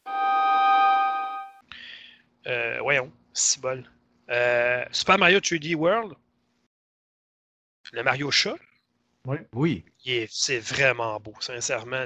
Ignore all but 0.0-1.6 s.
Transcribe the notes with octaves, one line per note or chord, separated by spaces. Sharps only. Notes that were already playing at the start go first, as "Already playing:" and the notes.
G5 D#6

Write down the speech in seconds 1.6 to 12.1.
Euh, voyons, c'est bol. Euh, Super Mario 3D World. Le Mario chat. Oui. est- C'est vraiment beau, sincèrement.